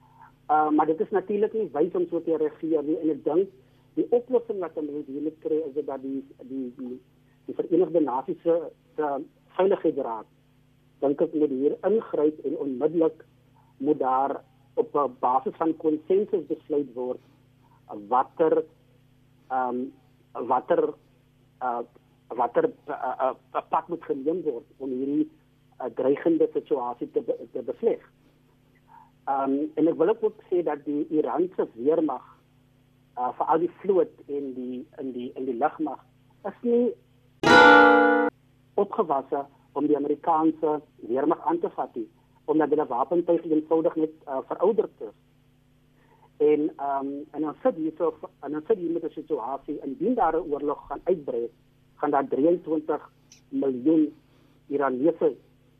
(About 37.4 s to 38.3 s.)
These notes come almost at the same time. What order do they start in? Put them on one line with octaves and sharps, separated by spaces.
G#4 A#3 B4 D4